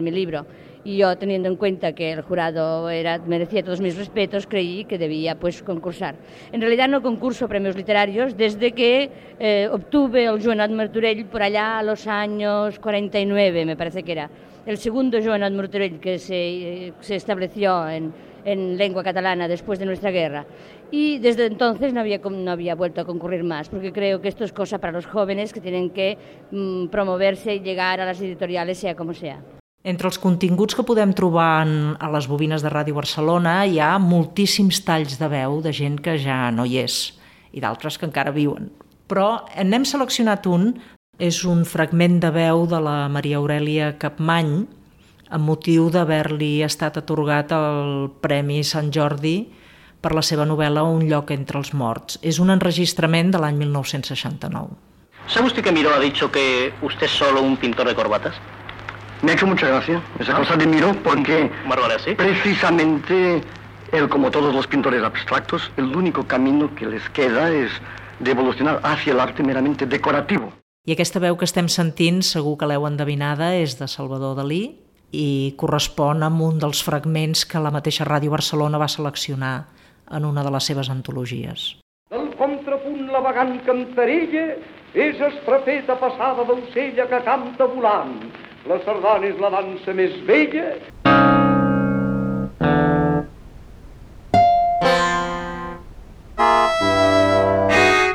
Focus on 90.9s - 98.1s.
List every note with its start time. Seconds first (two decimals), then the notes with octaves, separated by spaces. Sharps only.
91.05 C2 C#4 D#4 F5
92.61 E2 D3
94.34 F5
94.81 F3 B3 C4
96.39 A#3 F4 G#4 E5
96.81 G2 E4
97.70 D#4 F#4 G#4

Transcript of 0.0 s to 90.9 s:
mi libro y yo, teniendo en cuenta que el jurado era, merecía todos mis respetos, creí que debía pues, concursar. En realidad no concurso premios literarios desde que eh, obtuve el Joanot Martorell por allá a los años 49, me parece que era. El segundo Joanot Martorell que se, se estableció en, en lengua catalana después de nuestra guerra. Y desde entonces no había, no había vuelto a concurrir más, porque creo que esto es cosa para los jóvenes que tienen que mm, promoverse y llegar a las editoriales, sea como sea. Entre els continguts que podem trobar en, a les bobines de Ràdio Barcelona hi ha moltíssims talls de veu de gent que ja no hi és i d'altres que encara viuen. Però n'hem seleccionat un, és un fragment de veu de la Maria Aurelia Capmany, amb motiu d'haver-li estat atorgat el Premi Sant Jordi per la seva novel·la Un lloc entre els morts. És un enregistrament de l'any 1969. ¿Sabe usted que Miró ha dicho que usted es solo un pintor de corbatas? Me ha hecho mucha gracia esa cosa de Miró porque Bárbara, ¿sí? precisamente él, como todos los pintores abstractos, el único camino que les queda es de evolucionar hacia el arte meramente decorativo. I aquesta veu que estem sentint, segur que l'heu endevinada, és de Salvador Dalí i correspon amb un dels fragments que la mateixa Ràdio Barcelona va seleccionar en una de les seves antologies. Del contrapunt la vagant cantarella és estrafeta passada d'ocella que canta volant. La sardana és la dansa més vella